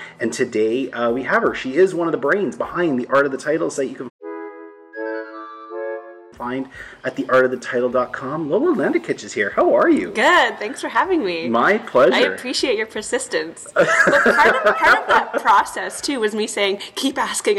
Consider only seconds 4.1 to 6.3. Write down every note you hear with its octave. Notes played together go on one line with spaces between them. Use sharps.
E4 G#4 B4
E4 A4 C#5 G#6
G6
F#6
F6
D6 E6
F4 A4 C#5